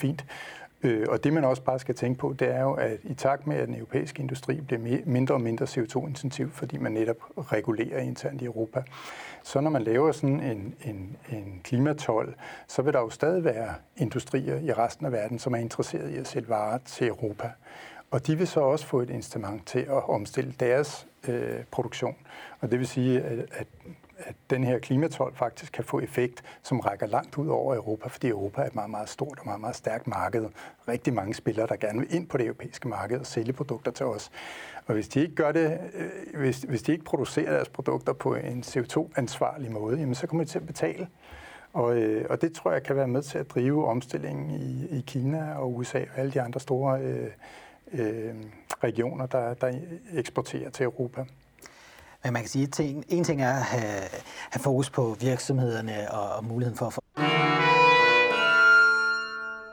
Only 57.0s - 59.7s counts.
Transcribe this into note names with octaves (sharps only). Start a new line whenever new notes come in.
D3 E3 A#3 F#4
B4
A#2
A3 F6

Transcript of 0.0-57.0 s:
fint. Øh, og det man også bare skal tænke på, det er jo, at i takt med, at den europæiske industri bliver mindre og mindre CO2-intensiv, fordi man netop regulerer internt i Europa, så når man laver sådan en, en, en klimatol, så vil der jo stadig være industrier i resten af verden, som er interesseret i at sælge varer til Europa. og de vil så også få et instrument til at omstille deres øh, produktion. Og det vil sige, at, at, at den her klimatol faktisk kan få effekt, som rækker langt ud over Europa, fordi Europa er et meget, meget stort og meget, meget stærkt marked. Rigtig mange spillere, der gerne vil ind på det europæiske marked og sælge produkter til os. Og hvis de ikke gør det, øh, hvis, hvis de ikke producerer deres produkter på en CO2-ansvarlig måde, jamen så kommer de til at betale. Og, øh, og det tror jeg kan være med til at drive omstillingen i, i Kina og USA og alle de andre store øh, øh, regioner, der, der eksporterer til Europa. Men man kan sige, at en ting er at have, have fokus på virksomhederne og, og muligheden for at få